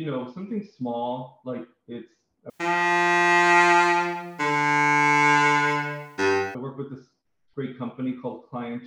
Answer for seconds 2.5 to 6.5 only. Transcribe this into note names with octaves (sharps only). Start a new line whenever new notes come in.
F3
D3
G2